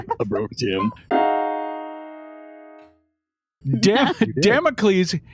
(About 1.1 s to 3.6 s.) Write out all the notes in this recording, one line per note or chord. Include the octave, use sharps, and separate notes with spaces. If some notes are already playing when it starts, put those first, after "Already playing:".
D#4 F#4 G#4 E5 F5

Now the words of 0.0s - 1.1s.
I broke Tim.